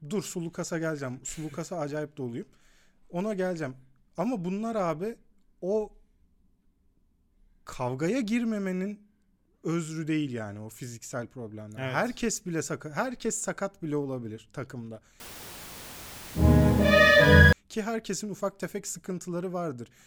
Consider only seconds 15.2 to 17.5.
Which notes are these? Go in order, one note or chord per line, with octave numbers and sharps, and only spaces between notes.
D#2 G#2 B2 G#3
D5 D#5 A6
E2 G2 D3 B4 G#6